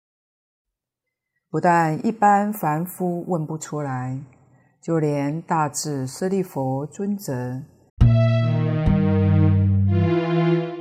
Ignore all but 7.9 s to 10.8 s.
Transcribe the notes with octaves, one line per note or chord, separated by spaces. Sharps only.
A#2 E5
D#3
G2
E3 F4